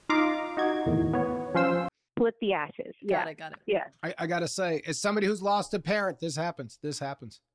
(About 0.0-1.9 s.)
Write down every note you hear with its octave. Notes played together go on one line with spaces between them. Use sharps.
D#4 F4 F5 A#5 D6
D#4 F#4 G#6
E2 A2 D#3
B3 C#5
F3 C#4 F4 C5 E6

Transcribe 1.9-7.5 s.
split the ashes Got yeah it. Got it. yeah I, I gotta say, as somebody who's lost a parent, this happens. This happens.